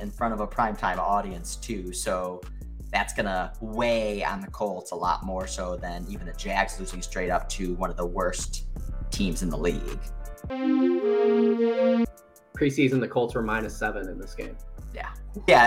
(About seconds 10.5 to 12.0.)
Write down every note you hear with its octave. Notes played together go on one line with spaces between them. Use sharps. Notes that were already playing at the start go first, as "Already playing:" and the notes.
Already playing: C4
D#4
F4
A#3 G#4
A#3 A#4
C5